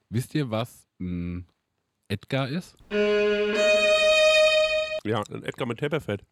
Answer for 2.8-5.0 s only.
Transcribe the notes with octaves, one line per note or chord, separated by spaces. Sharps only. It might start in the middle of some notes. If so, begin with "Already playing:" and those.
G#3
D#5